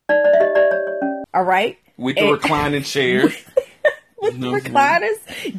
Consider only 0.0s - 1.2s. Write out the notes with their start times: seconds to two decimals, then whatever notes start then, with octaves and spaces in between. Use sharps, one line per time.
0.09 D#4 D5
0.24 C5 D5
0.33 E5
0.40 G4 D#5
0.55 G4 D5
0.71 C#5
0.87 C#5
1.02 C#4